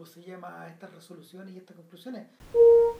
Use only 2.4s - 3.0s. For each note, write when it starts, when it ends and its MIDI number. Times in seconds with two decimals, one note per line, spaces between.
2.54 2.89 70